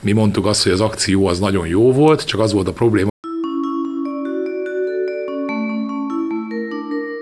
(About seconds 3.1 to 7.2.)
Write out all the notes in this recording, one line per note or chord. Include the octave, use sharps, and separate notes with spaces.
E4
C#4
E4
C#4
D5
F#4
D5
F#4
A4
D5
C#4
A3
C#4
C#4
E4
A3
A#4
D4
A#4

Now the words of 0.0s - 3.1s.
Mi mondtuk azt, hogy az akció az nagyon jó volt, csak az volt a probléma,